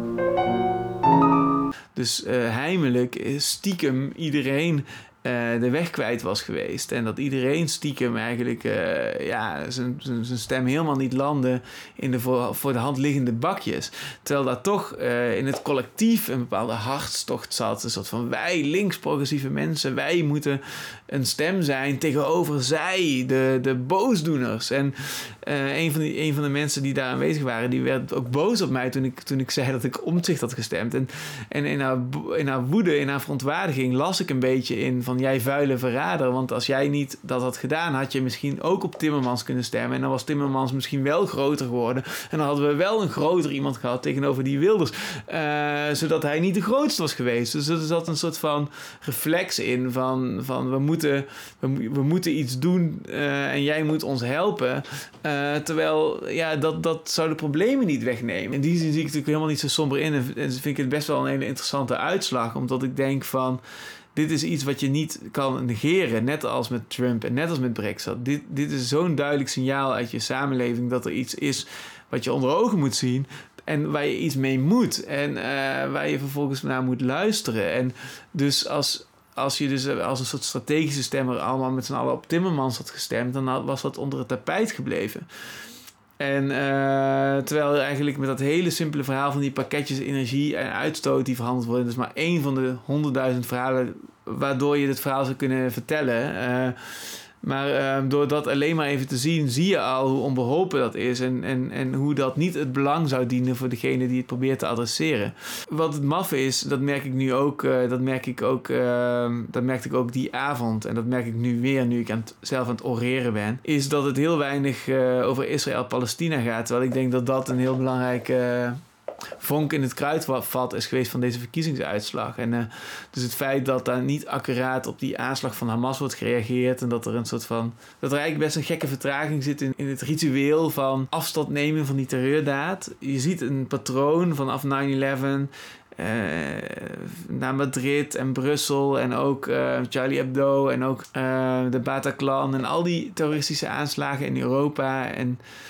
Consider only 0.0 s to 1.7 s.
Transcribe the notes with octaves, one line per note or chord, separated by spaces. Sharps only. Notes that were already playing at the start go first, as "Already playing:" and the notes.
Already playing: A#2 F3
C5
C#5
F#5
A#2 F#3
C#3 E3 A5
A#5
D#6
D6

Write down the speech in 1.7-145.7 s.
dus heimelijk stiekem iedereen uh, de weg kwijt was geweest. En dat iedereen stiekem eigenlijk uh, ja, zijn, stem helemaal niet landde in de voor, voor de hand liggende bakjes. Terwijl daar toch uh, in het collectief een bepaalde hartstocht zat. Een soort van wij, links-progressieve mensen, wij moeten een stem zijn tegenover zij, de, de boosdoeners. En een, van die, een van de mensen die daar aanwezig waren, die werd ook boos op mij toen ik, toen ik zei dat ik omzicht had gestemd. En, en in, haar, in haar woede, in haar verontwaardiging las ik een beetje in van jij vuile verrader. Want als jij niet dat had gedaan, had je misschien ook op Timmermans kunnen stemmen. En dan was Timmermans misschien wel groter geworden. En dan hadden we wel een groter iemand gehad tegenover die Wilders. Uh, zodat hij niet de grootste was geweest. Dus er zat een soort van reflex in van, van we, moeten, we, moeten iets doen uh, en jij moet ons helpen. Uh, terwijl ja, dat, dat zou de problemen niet wegnemen. In die zin zie ik het natuurlijk helemaal niet zo somber in. En vind ik het best wel een hele interessante uitslag. Omdat ik denk van dit is iets wat je niet kan negeren. Net als met Trump en net als met Brexit. Dit, dit is zo'n duidelijk signaal uit je samenleving dat er iets is wat je onder ogen moet zien. En waar je iets mee moet. En uh, waar je vervolgens naar moet luisteren. En dus als, als je dus als een soort strategische stemmer allemaal met z'n allen op Timmermans had gestemd, dan was dat onder het tapijt gebleven. En uh, terwijl eigenlijk met dat hele simpele verhaal van die pakketjes energie en uitstoot die verhandeld worden, dus maar één van de honderdduizend verhalen waardoor je dit verhaal zou kunnen vertellen. Uh, maar uh, door dat alleen maar even te zien, zie je al hoe onbeholpen dat is. En, en, en hoe dat niet het belang zou dienen voor degene die het probeert te adresseren. Wat het maf is, dat merk ik nu ook. Uh, dat merk ik ook. Uh, dat merkte ik ook die avond. En dat merk ik nu weer, nu ik aan zelf aan het oreren ben. Is dat het heel weinig uh, over Israël-Palestina gaat. Terwijl ik denk dat dat een heel belangrijk vonk in het kruidvat is geweest van deze verkiezingsuitslag. En uh, dus het feit dat daar niet accuraat op die aanslag van Hamas wordt gereageerd en dat er een soort van. dat er eigenlijk best een gekke vertraging zit in, in het ritueel van afstand nemen van die terreurdaad. Je ziet een patroon vanaf 9-11. Uh, naar Madrid en Brussel en ook uh, Charlie Hebdo en ook de Bataclan en al die terroristische aanslagen in Europa en